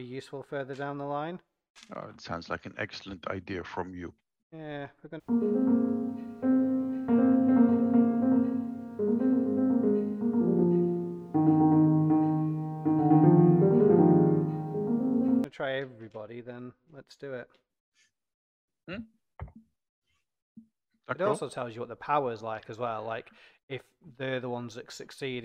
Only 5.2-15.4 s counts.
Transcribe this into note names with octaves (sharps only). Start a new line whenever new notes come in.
A#3
G#3
C4
A#3
C4
A#3
C4
C4
A#3
A#3
C4
A#3
C4
A#3
G#3
A#3
C4
A#3
G#3
C4
A#3
G#3
A#3
A#3
F3
G3
F3
D#3
D#3
D#3
D#3
D#3
D#3
D3
D#3
F3
G3
A#3
G#3
F3
D#3
G#3
A#3
C4
A#3
C4
A#3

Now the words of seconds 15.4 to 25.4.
to try everybody, then let's do it. Hmm? It D'accord? also tells you what the power is like as well. Like, if they're the ones that succeed